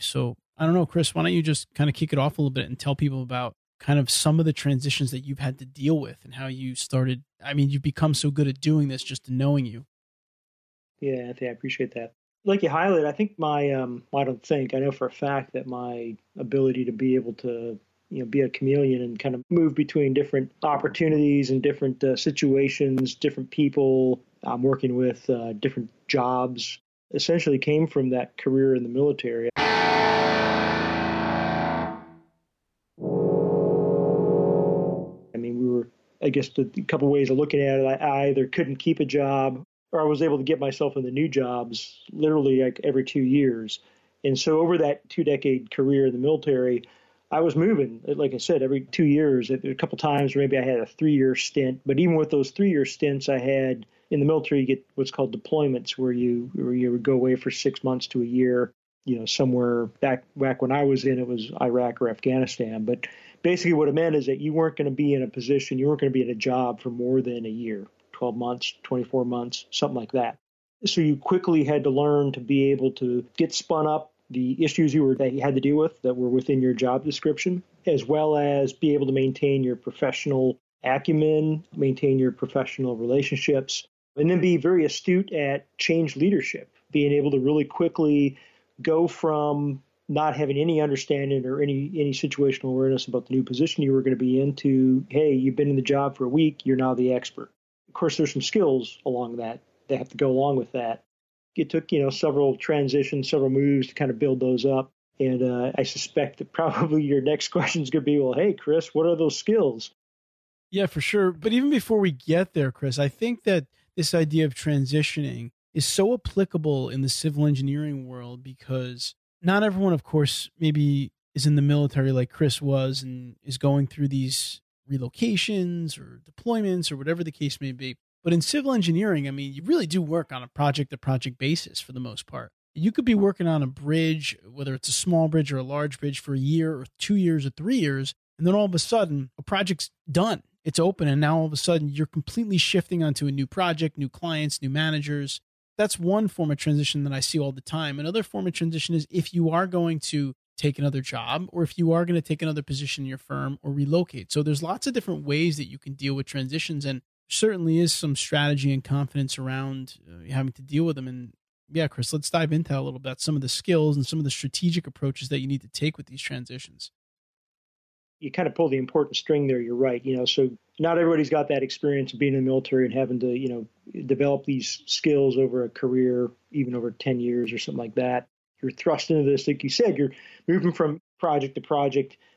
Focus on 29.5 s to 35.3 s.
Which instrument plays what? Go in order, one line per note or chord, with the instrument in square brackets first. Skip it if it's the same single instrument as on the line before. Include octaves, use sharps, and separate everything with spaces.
[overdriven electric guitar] E2 A3
[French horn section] F#2 C3 D#3 F3 F#3 G#3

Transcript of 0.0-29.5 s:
So I don't know, Chris, why don't you just kind of kick it off a little bit and tell people about kind of some of the transitions that you've had to deal with and how you started. I mean, you've become so good at doing this just knowing you. Yeah, Anthony, I appreciate that. Like you highlighted, I think my, um, I don't think, I know for a fact that my ability to be able to, you know, be a chameleon and kind of move between different opportunities and different uh, situations, different people I'm working with, uh, different jobs, essentially came from that career in the military.